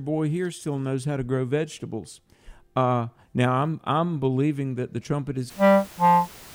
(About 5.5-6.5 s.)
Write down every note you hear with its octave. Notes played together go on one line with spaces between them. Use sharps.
G3
F3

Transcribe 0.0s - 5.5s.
boy here still knows how to grow vegetables. Uh, now I'm I'm believing that the trumpet is